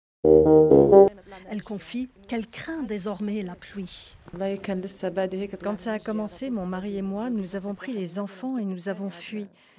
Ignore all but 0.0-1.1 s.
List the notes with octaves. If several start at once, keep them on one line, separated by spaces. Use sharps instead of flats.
D#2
D#3
C#2
G3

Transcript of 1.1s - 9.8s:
elle confie qu'elle craint désormais la pluie. Quand ça a commencé, mon mari et moi, nous avons pris les enfants et nous avons fui.